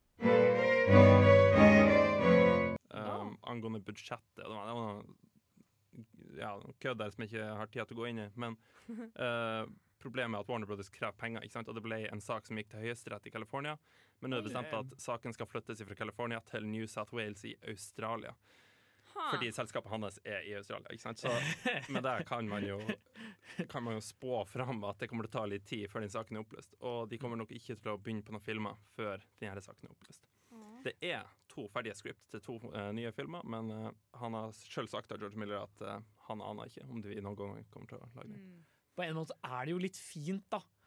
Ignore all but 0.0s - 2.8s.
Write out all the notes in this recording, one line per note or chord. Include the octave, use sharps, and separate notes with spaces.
A#2 G3 A#3 A4 B4
A#4 C5
G2 D#3 G3 B3 B4 C#5
B4 C#5
D#2 D#3 G#3 C#4 C#5 D#5
C5 D5
F2 C3 F3 A3 B4 C#5